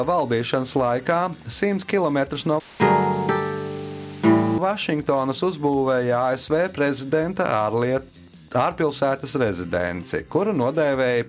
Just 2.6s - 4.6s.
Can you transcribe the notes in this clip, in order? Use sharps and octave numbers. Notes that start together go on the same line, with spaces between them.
G2 D3 F#3 A3 G#4 A#4
G4 A4
A2 E3 G3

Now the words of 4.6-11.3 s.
Vašingtonas uzbūvēja ASV prezidenta ārlietu ārpilsētas rezidenci, kuru nodēvēja